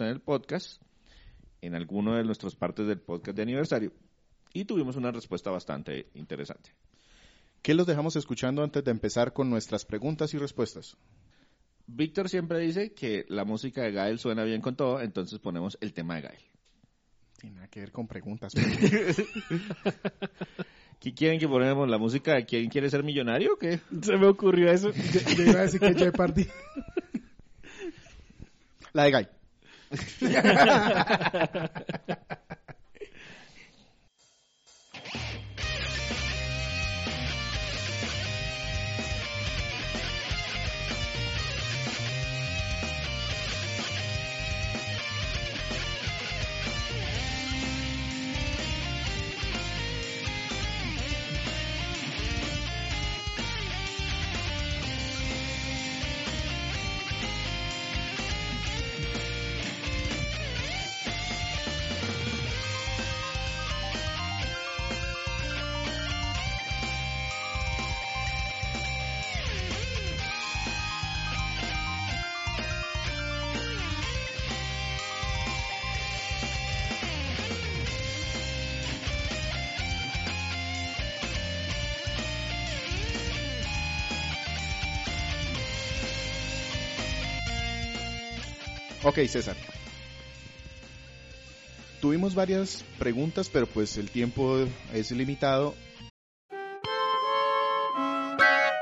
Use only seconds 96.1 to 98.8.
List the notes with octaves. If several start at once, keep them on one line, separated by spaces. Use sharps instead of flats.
G4
A4 C5 C6
A4 C#5
C#4 E5
C#5 D#5 F#5 G#5 E6 G6 B6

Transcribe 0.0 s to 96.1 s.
en el podcast, en alguno de nuestras partes del podcast de aniversario. Y tuvimos una respuesta bastante interesante. ¿Qué los dejamos escuchando antes de empezar con nuestras preguntas y respuestas? Víctor siempre dice que la música de Gael suena bien con todo, entonces ponemos el tema de Gael. Tiene nada que ver con preguntas. ¿Qué quieren que ponemos? ¿La música de quién quiere ser millonario o qué? Se me ocurrió eso. Yo, yo iba a decir que Jeopardy. La de Guy. Ok, César. Tuvimos varias preguntas, pero pues el tiempo es limitado.